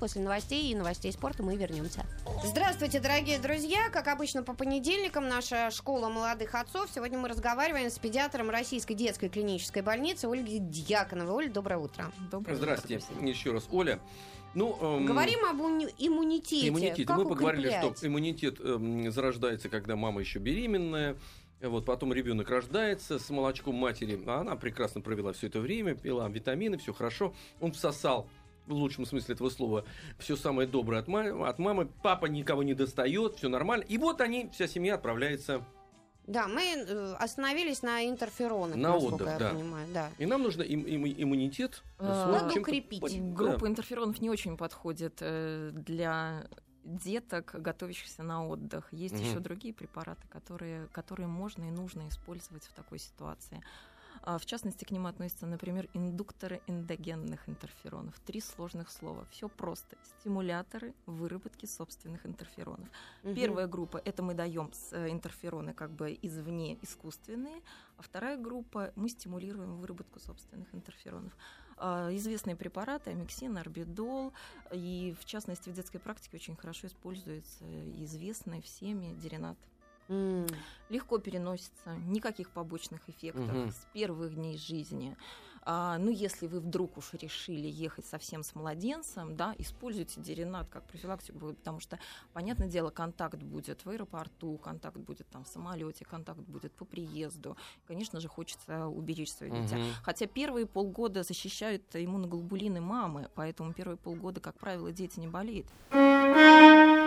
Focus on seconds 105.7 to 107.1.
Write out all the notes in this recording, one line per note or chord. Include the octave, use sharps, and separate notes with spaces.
C#4
D#4